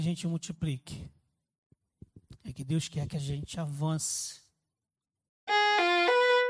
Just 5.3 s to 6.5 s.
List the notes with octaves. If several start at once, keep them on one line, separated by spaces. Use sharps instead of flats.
G#4
F4
B4